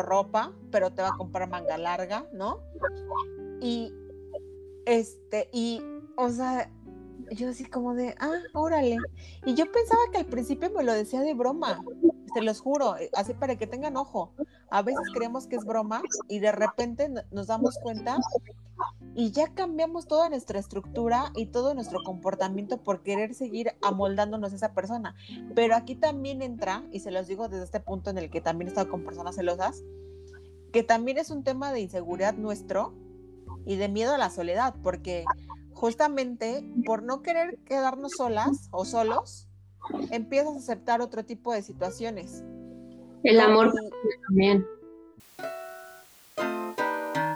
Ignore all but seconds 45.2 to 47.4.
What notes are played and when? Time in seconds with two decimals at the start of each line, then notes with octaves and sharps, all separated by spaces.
45.39 F#4 E5
46.38 A3 C4 F4 C5 D#5
46.78 A#3 D4 D#4 G4 B4
47.15 D#3 D4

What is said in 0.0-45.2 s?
ropa, pero te va a comprar manga larga, ¿no? Y, este, y, o sea, yo así como de, ah, órale. Y yo pensaba que al principio me lo decía de broma, se los juro, eh, así para que tengan ojo. A veces creemos que es broma y de repente nos damos cuenta y ya cambiamos toda nuestra estructura y todo nuestro comportamiento por querer seguir amoldándonos a esa persona. Pero aquí también entra, y se los digo desde este punto en el que también he estado con personas celosas, que también es un tema de inseguridad nuestro y de miedo a la soledad, porque justamente por no querer quedarnos solas o solos, empiezas a aceptar otro tipo de situaciones. El amor también.